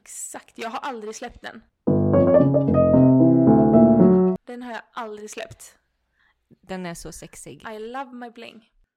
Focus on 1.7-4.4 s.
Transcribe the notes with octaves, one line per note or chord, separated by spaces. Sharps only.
G1 B4
F2 C#5
C#5
D5
C#3
D5
F1
D#5
C3
E3
D2
A#2 E5
F#3